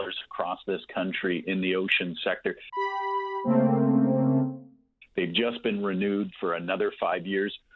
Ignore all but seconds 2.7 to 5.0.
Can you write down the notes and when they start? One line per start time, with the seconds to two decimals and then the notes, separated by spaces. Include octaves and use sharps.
2.72 G4 B5
3.44 C#3 A3 A#3 C4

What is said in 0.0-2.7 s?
across this country in the ocean sector.